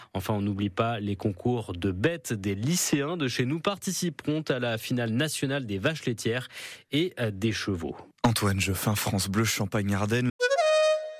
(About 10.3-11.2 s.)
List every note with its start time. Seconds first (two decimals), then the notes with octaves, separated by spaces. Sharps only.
10.40 B4
10.49 C#5
10.57 F5
10.61 D#5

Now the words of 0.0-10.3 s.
Enfin, on n'oublie pas les concours de bêtes des lycéens de chez nous participeront à la finale nationale des vaches laitières et des Antoine Jeffin, France Bleu, Champagne-Ardenne.